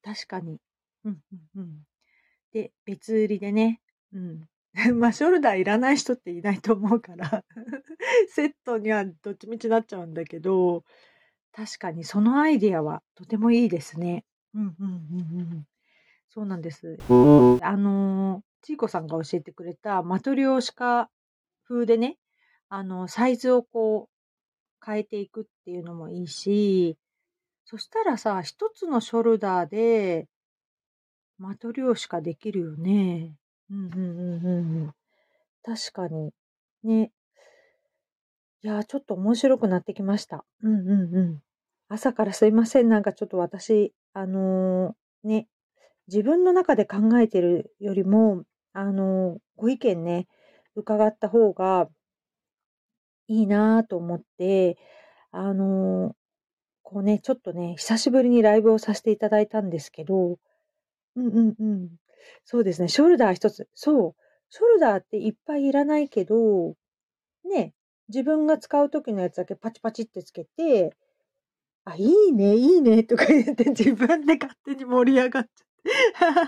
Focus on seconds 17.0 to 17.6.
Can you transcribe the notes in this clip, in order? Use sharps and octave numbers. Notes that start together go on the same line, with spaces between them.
B2
D3
B2